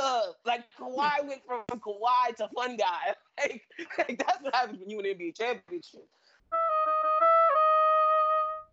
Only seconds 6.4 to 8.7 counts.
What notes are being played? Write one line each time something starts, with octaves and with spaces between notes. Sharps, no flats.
E5
D#5
D#5
D#5
E5
C#5
D#5